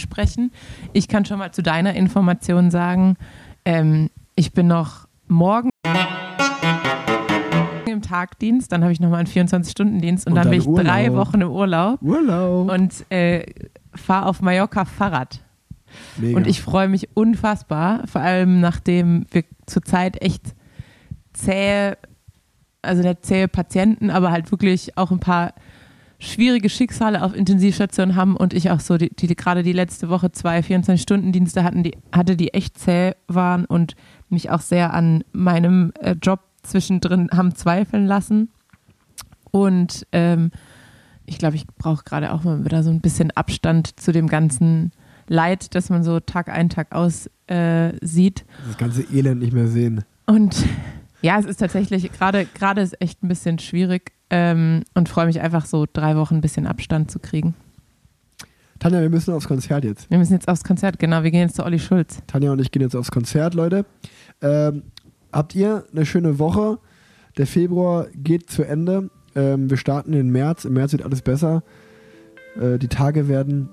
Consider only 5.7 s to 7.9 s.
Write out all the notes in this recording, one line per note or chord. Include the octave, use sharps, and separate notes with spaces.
E3
F#3
C#4
E3
C3
A2
G#2
E2